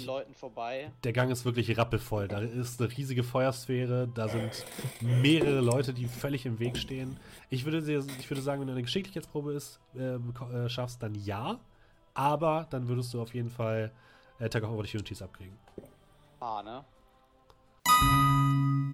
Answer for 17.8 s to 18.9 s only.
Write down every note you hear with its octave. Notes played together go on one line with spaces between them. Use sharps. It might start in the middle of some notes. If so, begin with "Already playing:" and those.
B5 D#6
C#3